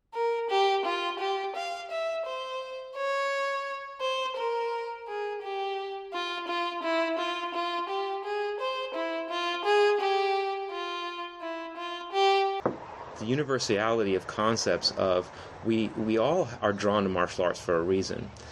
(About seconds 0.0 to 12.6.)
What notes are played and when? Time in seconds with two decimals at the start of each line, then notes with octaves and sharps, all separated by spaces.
0.14 A#4
0.50 G4
0.85 F4
1.20 G4
1.56 F5
1.91 E5
2.26 C5
2.96 C#5
4.01 C5
4.37 A#4
5.08 G#4
5.42 G4
6.13 F4
6.48 F4
6.83 E4
7.19 F4
7.54 F4
7.89 G4
8.24 G#4
8.60 C5
8.94 E4
9.30 F4
9.65 G#4
10.00 G4
10.71 F4
11.41 E4
11.77 F4
12.12 G4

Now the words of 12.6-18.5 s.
the universality of concepts of we we all are drawn to martial arts for a reason